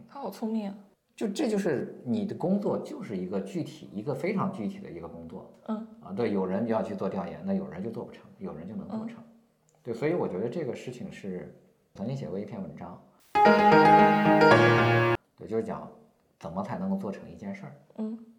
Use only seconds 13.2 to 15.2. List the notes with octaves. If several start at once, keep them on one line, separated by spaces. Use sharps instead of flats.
G#4
G#3 A#4
G#4
D#3 A#4
G#4
G#3
D#3
A#4
A#2 C#5
A#2